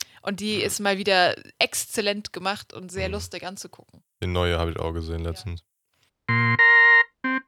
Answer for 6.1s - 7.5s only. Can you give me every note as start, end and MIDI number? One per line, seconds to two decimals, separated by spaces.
6.29 6.55 46
6.29 6.55 84
6.59 7.01 70
6.59 7.01 82
6.59 7.01 84
7.24 7.38 60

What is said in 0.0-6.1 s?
Und die ist mal wieder exzellent gemacht und sehr Mhm. lustig anzugucken. Den neue habe ich auch gesehen letztens.